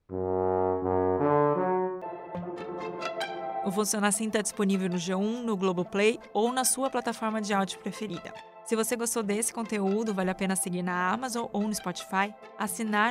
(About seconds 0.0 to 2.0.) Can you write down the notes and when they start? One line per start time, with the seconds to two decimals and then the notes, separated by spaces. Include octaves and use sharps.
0.11 F#2
0.82 F#2
1.19 D3
1.55 F#3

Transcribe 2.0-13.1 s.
O Funciona Assim está disponível no G1, no Globoplay ou na sua plataforma de áudio preferida. Se você gostou desse conteúdo, vale a pena seguir na Amazon ou no Spotify, assinar